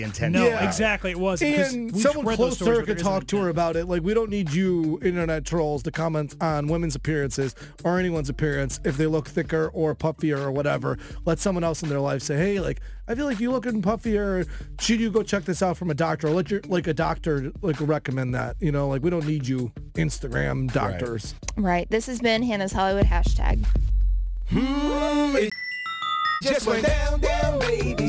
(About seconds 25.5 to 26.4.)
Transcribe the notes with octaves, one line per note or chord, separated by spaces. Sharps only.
B6
F7
E6
D#6
A#6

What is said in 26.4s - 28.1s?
just went down, down, baby.